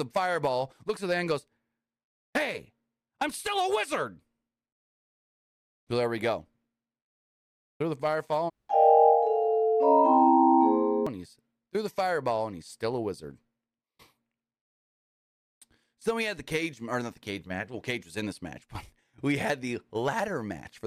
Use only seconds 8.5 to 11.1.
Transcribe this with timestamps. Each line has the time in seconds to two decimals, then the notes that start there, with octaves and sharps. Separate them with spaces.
8.69 A#4 D5 D#5 F5 G5 G#5
9.23 A4 F5
9.80 C#4 C#5 D#5 A#5 B5
10.04 C4 E4 G5 A5 A#5 C6
10.61 A#3 G#4 C5